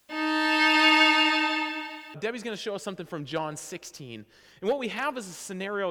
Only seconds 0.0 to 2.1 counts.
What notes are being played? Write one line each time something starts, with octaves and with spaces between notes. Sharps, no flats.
D#4 A5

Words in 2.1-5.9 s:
Debbie's going to show us something from John 16. And what we have is a scenario